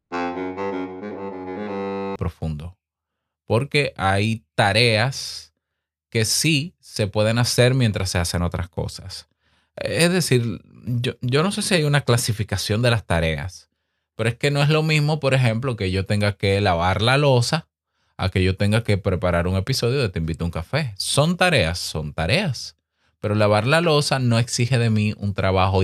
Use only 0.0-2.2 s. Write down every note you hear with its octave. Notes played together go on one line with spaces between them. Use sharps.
F2
F#2
G2
F#2
F#2
G#2
F#2
G2
F#2
F#2
G#2
G2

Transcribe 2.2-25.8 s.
profundo. Porque hay tareas que sí se pueden hacer mientras se hacen otras cosas. Es decir, yo, yo no sé si hay una clasificación de las tareas, pero es que no es lo mismo, por ejemplo, que yo tenga que lavar la losa a que yo tenga que preparar un episodio de Te invito a un café. Son tareas, son tareas. Pero lavar la losa no exige de mí un trabajo